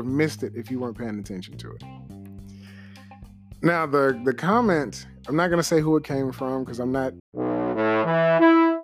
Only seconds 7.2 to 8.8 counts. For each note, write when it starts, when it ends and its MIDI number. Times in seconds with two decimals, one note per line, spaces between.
7.36 7.74 35
7.74 8.02 45
8.04 8.36 52
8.39 8.71 64